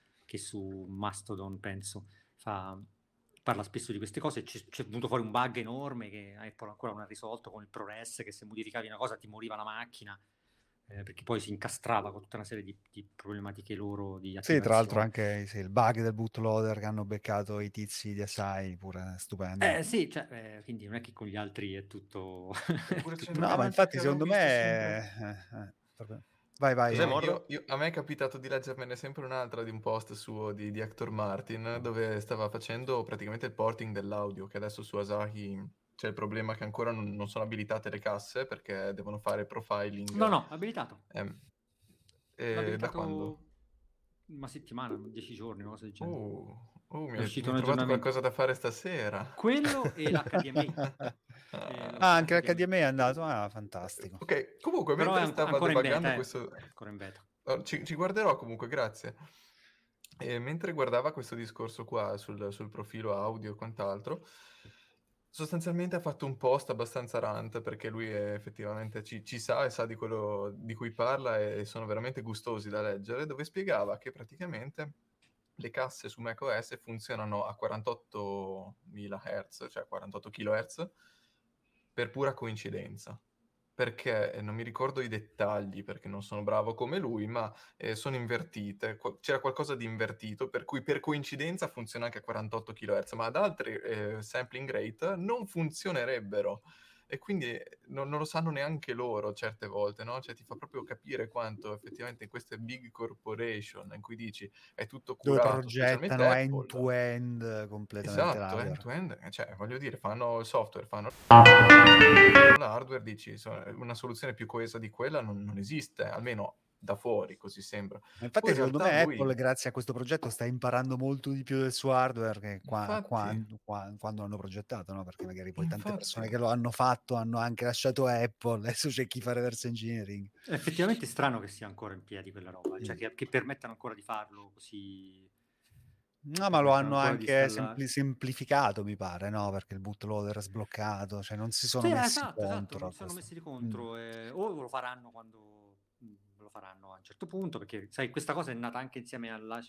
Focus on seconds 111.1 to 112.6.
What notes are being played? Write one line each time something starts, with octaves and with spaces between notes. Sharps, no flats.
A#2
B4
D4
A#5
A4
G4
C#4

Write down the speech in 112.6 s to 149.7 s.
l'hardware, dici una soluzione più coesa di quella non, non esiste, almeno da fuori, così sembra. Infatti, Poi secondo me lui... Apple, grazie a questo progetto, sta imparando molto di più del suo hardware che qua, Infatti... quando, quando, quando, l'hanno progettato, no? Perché magari poi Infatti... tante persone che lo hanno fatto hanno anche lasciato Apple, adesso c'è chi fa reverse engineering. Effettivamente è strano che sia ancora in piedi quella roba, cioè che, che permettano ancora di farlo così No, ma lo hanno anche sempli- semplificato, mi pare, no? Perché il bootloader è sbloccato, cioè non si sono Sì, messi esatto, contro. esatto, non si sono messi di contro. eh, o lo faranno quando mm, lo faranno a un certo punto, perché sai, questa cosa è nata anche insieme alla-